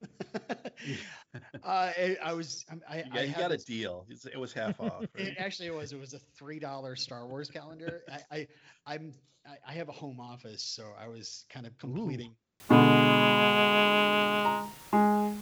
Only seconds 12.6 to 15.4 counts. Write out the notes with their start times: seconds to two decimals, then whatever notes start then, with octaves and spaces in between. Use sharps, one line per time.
12.70 B2 D3 G#3
14.45 A#5
14.93 G#3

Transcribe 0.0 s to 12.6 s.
uh, I, I was I, I, Yeah, I he had got a deal. It was half off. It Right? actually was. It was a three dollar Star Wars calendar. I, I I'm I, I have a home office, so I was kind of completing.